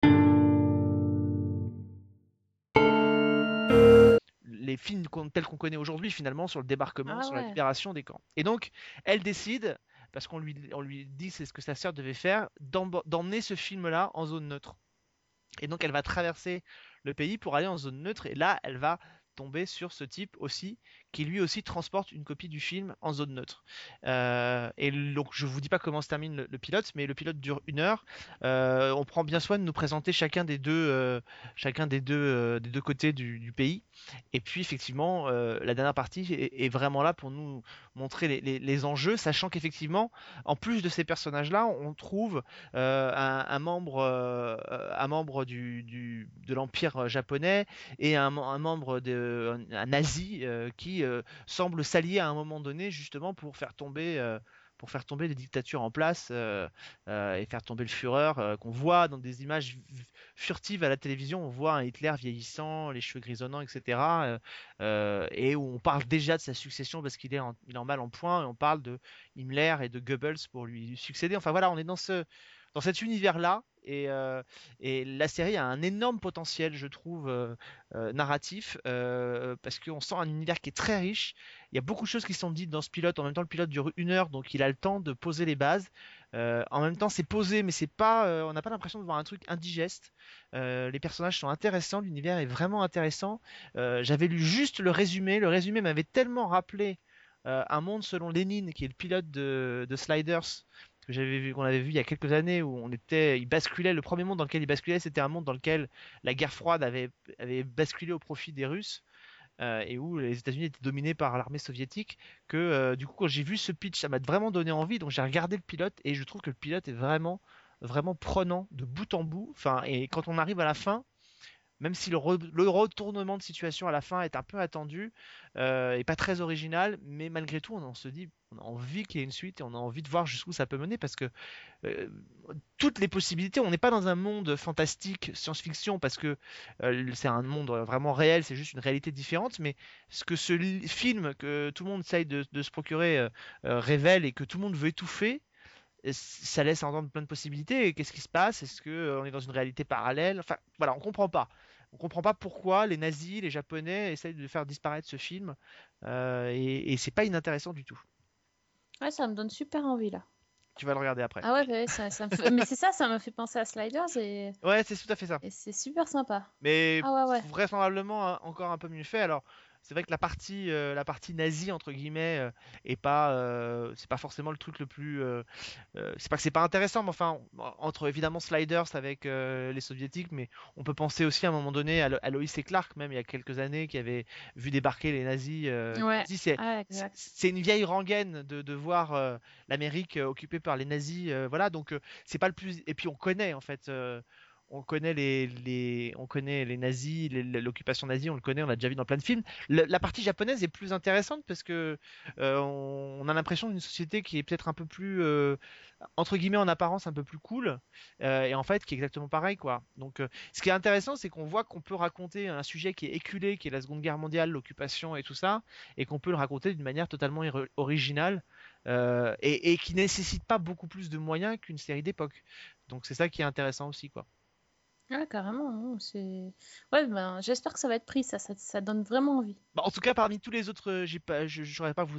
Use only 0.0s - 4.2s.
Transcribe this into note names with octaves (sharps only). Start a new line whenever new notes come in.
G2 A#2 D3 D4
D3 A3 D#4 A4 F6
D2 A2 C4 A#4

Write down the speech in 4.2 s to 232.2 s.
les films qu'on- tels qu'on connaît aujourd'hui finalement sur le débarquement, Ah sur la libération des camps. Et donc elle décide, parce qu'on lui, on lui dit c'est ce que sa sœur devait faire, d'emmener ce film-là en zone neutre. Et donc elle va traverser le pays pour aller en zone neutre et là elle va tomber sur ce type aussi qui lui aussi transporte une copie du film en zone neutre. Euh, et donc je vous dis pas comment se termine le, pilote, mais le pilote dure une heure. Euh, on prend bien soin de nous présenter chacun des deux, euh, chacun des deux, des deux côtés du, pays. Et puis effectivement, la dernière partie est, vraiment là pour nous montrer les, enjeux, sachant qu'effectivement, en plus de ces personnages-là, on trouve un, membre, un membre du, de l'empire japonais et un, membre de un, nazi euh, qui euh, semble s'allier à un moment donné justement pour faire tomber euh, pour faire tomber les dictatures en place euh, et faire tomber le Führer qu'on voit dans des images furtives à la télévision. On voit un Hitler vieillissant, les cheveux grisonnants, etc. et où on parle déjà de sa succession parce qu'il est en, il est en mal en point et on parle de Himmler et de Goebbels pour lui succéder. Enfin voilà, on est dans ce dans cet univers là et, euh, et la série a un énorme potentiel, je trouve, euh, euh, narratif, euh, parce qu'on sent un univers qui est très riche. Il y a beaucoup de choses qui sont dites dans ce pilote. En même temps, le pilote dure une heure, donc il a le temps de poser les bases. Euh, en même temps, c'est posé, mais c'est pas, euh, on n'a pas l'impression de voir un truc indigeste. Les personnages sont intéressants, l'univers est vraiment intéressant. J'avais lu juste le résumé. Le résumé m'avait tellement rappelé euh, un monde selon Lénine, qui est le pilote de, de Sliders que j'avais vu qu'on avait vu il y a quelques années où on était il basculait le premier monde dans lequel il basculait c'était un monde dans lequel la guerre froide avait avait basculé au profit des Russes euh, et où les États-Unis étaient dominés par l'armée soviétique que euh, du coup quand j'ai vu ce pitch ça m'a vraiment donné envie donc j'ai regardé le pilote et je trouve que le pilote est vraiment vraiment prenant de bout en bout enfin et quand on arrive à la fin même si le, re- le retournement de situation à la fin est un peu attendu euh, et pas très original, mais malgré tout, on, en se dit, on a envie qu'il y ait une suite et on a envie de voir jusqu'où ça peut mener parce que euh, toutes les possibilités, on n'est pas dans un monde fantastique, science-fiction, parce que euh, c'est un monde vraiment réel, c'est juste une réalité différente, mais ce que ce film que tout le monde essaye de, de se procurer euh, euh, révèle et que tout le monde veut étouffer, ça laisse entendre plein de possibilités. Qu'est-ce qui se passe? Est-ce que euh, on est dans une réalité parallèle? Enfin, voilà, on comprend pas. On comprend pas pourquoi les nazis, les japonais essayent de faire disparaître ce film. Euh, et et c'est pas inintéressant du tout. Ouais, ça me donne super envie là. Tu vas le regarder après. Ah ouais, ouais, ça, ça me fait- mais c'est ça, ça me fait penser à Sliders et, Ouais, c'est tout à fait ça. et c'est super sympa. Mais Ah ouais, ouais. vraisemblablement hein, encore un peu mieux fait. Alors, c'est vrai que la partie, euh, la partie nazie entre guillemets, euh, est pas, euh, c'est pas forcément le truc le plus. euh, euh, c'est pas que c'est pas intéressant, mais enfin, entre évidemment Sliders avec euh, les soviétiques, mais on peut penser aussi à un moment donné à, Lo- à Lois et Clark, même il y a quelques années, qui avait vu débarquer les nazis. euh, Ouais. c'est, Ah, c'est une vieille rengaine de, de voir l'Amérique occupée par les nazis, euh, voilà. Donc euh, c'est pas le plus. Et puis on connaît en fait, euh, on connaît les, les, on connaît les nazis, l'occupation nazie, on le connaît, on l'a déjà vu dans plein de films. La partie japonaise est plus intéressante parce que euh, on, a l'impression d'une société qui est peut-être un peu plus euh, entre guillemets en apparence un peu plus cool euh, et en fait qui est exactement pareil quoi. Donc ce qui est intéressant c'est qu'on voit qu'on peut raconter un sujet qui est éculé, qui est la Seconde Guerre mondiale, l'occupation et tout ça, et qu'on peut le raconter d'une manière totalement originale et, et qui nécessite pas beaucoup plus de moyens qu'une série d'époque. Donc c'est ça qui est intéressant aussi quoi. Ouais, carrément. C'est. Ouais, ben, j'espère que ça va être pris, ça, ça, ça donne vraiment envie. Bah, en tout cas, parmi tous les autres, euh, j'ai pas, je saurais pas vous